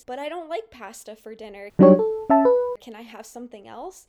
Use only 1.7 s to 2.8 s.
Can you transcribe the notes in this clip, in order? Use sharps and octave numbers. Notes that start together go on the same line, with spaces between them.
F#3 G3 D4 D#4 G4 C#5
A4
C#4 E5 A5
B4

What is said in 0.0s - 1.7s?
But I don't like pasta for dinner.